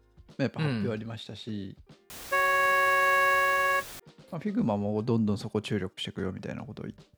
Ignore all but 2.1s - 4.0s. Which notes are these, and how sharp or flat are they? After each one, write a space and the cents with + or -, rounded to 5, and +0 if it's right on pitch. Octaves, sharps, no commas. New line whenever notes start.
F#4 +25 C#5 +0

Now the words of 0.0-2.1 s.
やっぱ発表ありましたし、